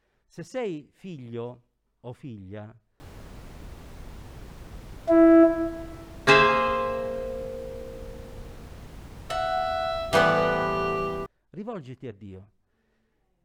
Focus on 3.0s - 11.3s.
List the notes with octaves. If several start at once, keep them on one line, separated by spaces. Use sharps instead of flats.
E4
A#3 G#4 C5 E5 F5
E5 F#5
A2 E3 G3 B3 G4 C5 F#5